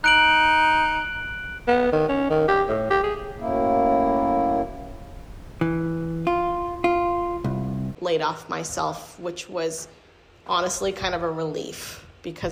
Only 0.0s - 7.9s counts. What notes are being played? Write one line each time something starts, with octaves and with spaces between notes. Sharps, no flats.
D#4 F#6 D7 F#7
B3
D#3
C#4
D#3
G4
A2
G4
G#4
F#2 A2 A#3 E4
E3
F4
F4
C2